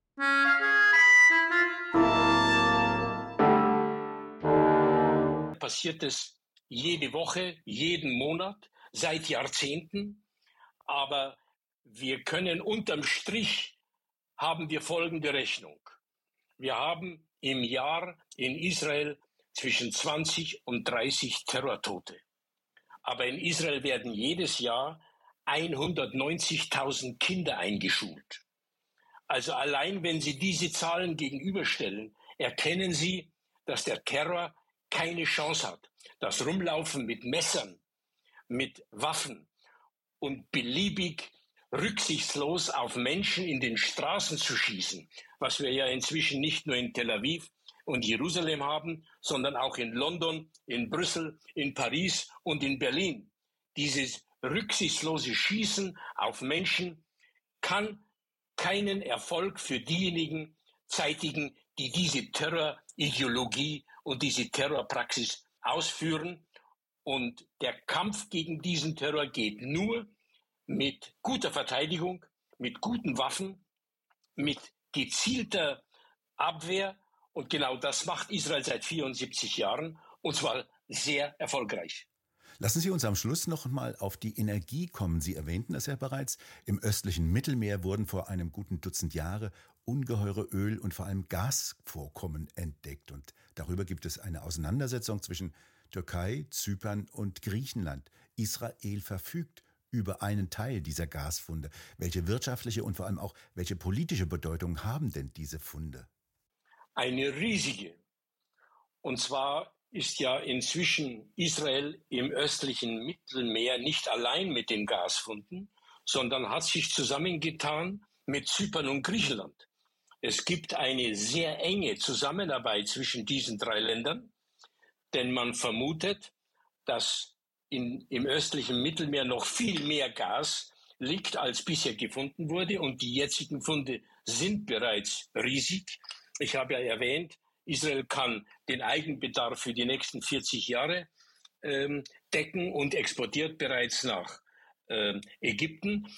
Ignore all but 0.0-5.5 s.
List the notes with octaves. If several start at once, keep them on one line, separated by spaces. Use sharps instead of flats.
C#4
F5
G#4
B5
E4
F4
D1 A#3 E4 A5
D3 G3 A3
D#2 D3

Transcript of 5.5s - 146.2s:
passiert es jede Woche, jeden Monat, seit Jahrzehnten. Aber wir können unterm Strich haben wir folgende Rechnung. Wir haben im Jahr in Israel zwischen 20 und 30 Terrortote. Aber in Israel werden jedes Jahr 190.000 Kinder eingeschult. Also allein wenn Sie diese Zahlen gegenüberstellen, erkennen Sie, dass der Terror keine Chance hat. Das Rumlaufen mit Messern, mit Waffen und beliebig rücksichtslos auf Menschen in den Straßen zu schießen, was wir ja inzwischen nicht nur in Tel Aviv, und Jerusalem haben, sondern auch in London, in Brüssel, in Paris und in Berlin. Dieses rücksichtslose Schießen auf Menschen kann keinen Erfolg für diejenigen zeitigen, die diese Terrorideologie und diese Terrorpraxis ausführen. Und der Kampf gegen diesen Terror geht nur mit guter Verteidigung, mit guten Waffen, mit gezielter Abwehr und genau das macht Israel seit 74 Jahren und zwar sehr erfolgreich. Lassen Sie uns am Schluss noch mal auf die Energie kommen. Sie erwähnten das ja bereits. Im östlichen Mittelmeer wurden vor einem guten Dutzend Jahre ungeheure Öl- und vor allem Gasvorkommen entdeckt. Und darüber gibt es eine Auseinandersetzung zwischen Türkei, Zypern und Griechenland. Israel verfügt über einen Teil dieser Gasfunde. Welche wirtschaftliche und vor allem auch welche politische Bedeutung haben denn diese Funde? Eine riesige. Und zwar ist ja inzwischen Israel im östlichen Mittelmeer nicht allein mit den Gasfunden, sondern hat sich zusammengetan mit Zypern und Griechenland. Es gibt eine sehr enge Zusammenarbeit zwischen diesen drei Ländern, denn man vermutet, dass in, im östlichen Mittelmeer noch viel mehr Gas liegt, als bisher gefunden wurde. Und die jetzigen Funde sind bereits riesig. Ich habe ja erwähnt, Israel kann den Eigenbedarf für die nächsten 40 Jahre ähm, decken und exportiert bereits nach ähm, Ägypten.